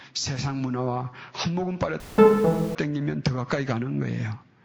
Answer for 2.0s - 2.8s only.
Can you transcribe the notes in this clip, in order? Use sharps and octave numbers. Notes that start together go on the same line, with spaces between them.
G#3 A4
E3